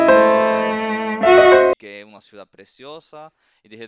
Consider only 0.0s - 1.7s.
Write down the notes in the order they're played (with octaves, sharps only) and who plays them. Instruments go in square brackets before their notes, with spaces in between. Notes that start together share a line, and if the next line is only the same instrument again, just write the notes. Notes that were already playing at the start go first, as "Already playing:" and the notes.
Already playing: [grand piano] E4 D#5
[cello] A3 [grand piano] C5
[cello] F#4 [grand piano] E5
[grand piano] D#5
C5